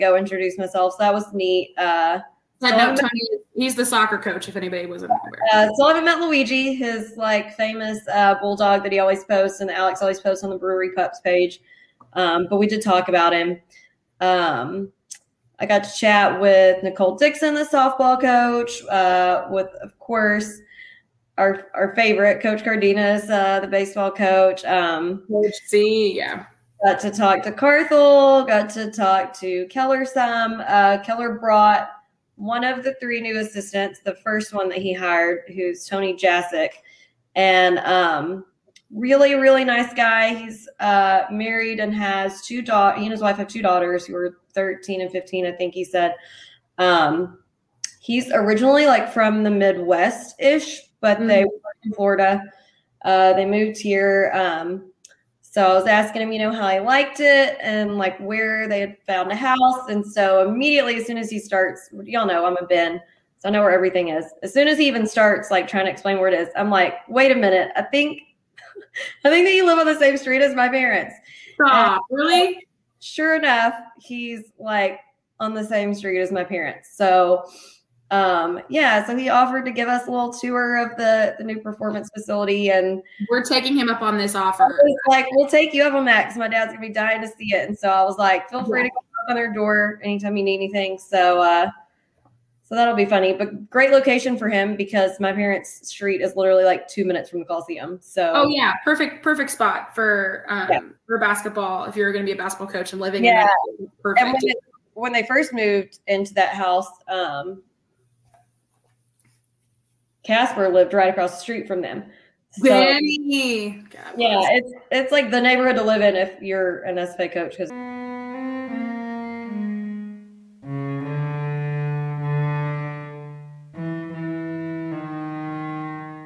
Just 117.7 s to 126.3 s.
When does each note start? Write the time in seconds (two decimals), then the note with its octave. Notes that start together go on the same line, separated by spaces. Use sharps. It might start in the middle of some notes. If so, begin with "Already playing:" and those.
Already playing: B3
118.34 C4
118.72 A#3
119.49 G#3
120.65 C#3
121.04 D3
122.21 D3
123.75 E3
124.13 E3
124.91 D#3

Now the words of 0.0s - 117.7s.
go introduce myself. So that was neat. Uh, so Tony, he's the soccer coach. If anybody wasn't aware. Uh, so I haven't met Luigi, his like famous uh, bulldog that he always posts, and Alex always posts on the Brewery Pups page. Um, but we did talk about him. Um, I got to chat with Nicole Dickson, the softball coach, uh, with, of course, our our favorite, Coach Cardenas, uh, the baseball coach. Um, coach C, yeah. Got to talk to Carthel, got to talk to Keller some. Uh, Keller brought one of the three new assistants, the first one that he hired, who's Tony Jasic. And um, really, really nice guy. He's uh, married and has two daughters. He and his wife have two daughters who are 13 and 15, I think he said. Um, he's originally like from the Midwest ish, but mm-hmm. they were in Florida. Uh, they moved here. Um, so I was asking him, you know, how he liked it and like where they had found a house. And so immediately, as soon as he starts, y'all know I'm a Ben. So I know where everything is. As soon as he even starts like trying to explain where it is, I'm like, wait a minute. I think I think that you live on the same street as my parents. Stop. And, really? Sure enough, he's like on the same street as my parents. So um yeah so he offered to give us a little tour of the the new performance facility and we're taking him up on this offer like we'll take you up on that because my dad's gonna be dying to see it and so i was like feel free to come on their door anytime you need anything so uh so that'll be funny, but great location for him because my parents' street is literally like two minutes from the Coliseum. So oh yeah, perfect perfect spot for um, yeah. for basketball if you're going to be a basketball coach and living yeah. in perfect. And when, it, when, they first moved into that house, um, Kaspar lived right across the street from them. So, Benny. yeah, it's it's like the neighborhood to live in if you're an SFA coach because